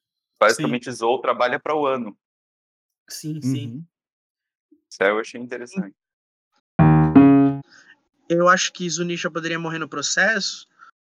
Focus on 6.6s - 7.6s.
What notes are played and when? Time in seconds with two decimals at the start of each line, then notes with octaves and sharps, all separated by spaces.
6.79 D#2
7.15 C#3